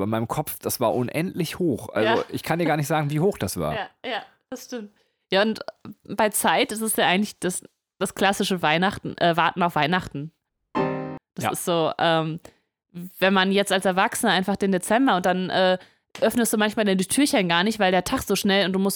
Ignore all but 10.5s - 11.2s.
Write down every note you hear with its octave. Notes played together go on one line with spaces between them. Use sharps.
D#3 G3 C4 D#4 A5 C6